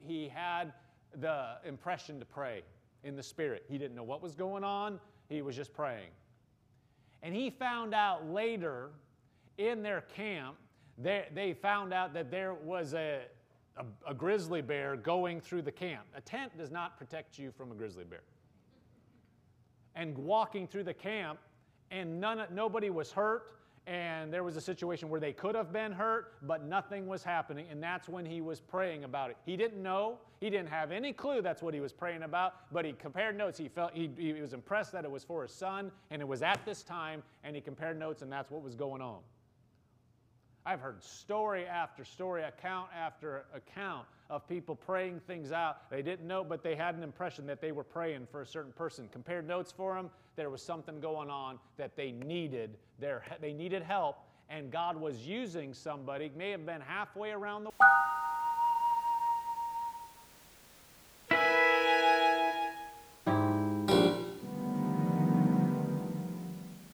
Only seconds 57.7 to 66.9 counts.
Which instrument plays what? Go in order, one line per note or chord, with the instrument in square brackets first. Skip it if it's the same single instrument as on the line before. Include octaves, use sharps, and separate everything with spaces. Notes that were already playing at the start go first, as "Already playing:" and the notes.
[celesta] G5 D#6 F#6 [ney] A#5
[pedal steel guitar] E4 B4 E5 [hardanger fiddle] A#4 G#5
[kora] G#2 E4 G4
[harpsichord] A#1 G3
[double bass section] D3 D#3 F3 G3 A3 B3